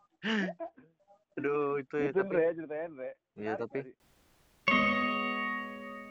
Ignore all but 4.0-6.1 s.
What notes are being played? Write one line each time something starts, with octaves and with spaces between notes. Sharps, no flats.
G#3 B3 C#5 D#5